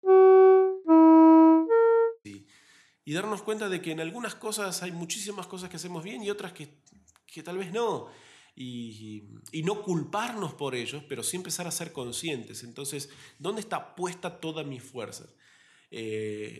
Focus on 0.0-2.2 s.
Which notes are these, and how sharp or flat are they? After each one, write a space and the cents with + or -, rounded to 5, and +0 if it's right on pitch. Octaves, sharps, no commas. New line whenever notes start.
F#4 +40
E4 -40
A#4 -30